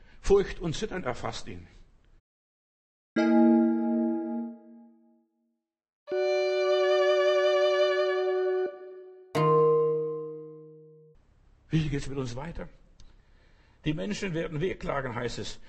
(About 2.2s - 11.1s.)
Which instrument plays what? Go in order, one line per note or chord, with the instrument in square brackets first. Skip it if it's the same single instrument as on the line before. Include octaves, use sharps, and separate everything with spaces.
[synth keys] A#3 E4 A4 D#5 G#5
[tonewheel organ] F#4 [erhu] D5
[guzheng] D#3 F4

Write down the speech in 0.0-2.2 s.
Furcht und Zittern erfasst ihn.